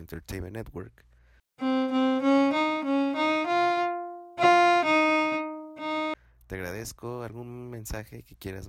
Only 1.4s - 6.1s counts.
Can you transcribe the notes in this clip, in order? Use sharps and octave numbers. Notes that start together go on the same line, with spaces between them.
C4
C4
C#4
D#4
C#4
D#4
F4
F4
D#4
D#4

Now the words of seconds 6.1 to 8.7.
Te agradezco. ¿Algún mensaje que quieras